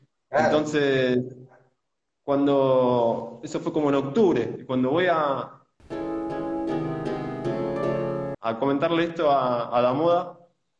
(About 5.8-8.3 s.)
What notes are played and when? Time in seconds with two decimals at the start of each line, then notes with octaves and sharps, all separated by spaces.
5.90 E3 G#3 C#4 A4
6.30 E3 G#3 C#4
6.67 C3 D#3 G#3 B3 A#4
7.05 C3 D#3 G#3 B3 C5
7.45 C#3 F3 A3
7.76 D5
7.83 C#3 F3 A3 C#5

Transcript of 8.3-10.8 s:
comentarle esto a, la moda,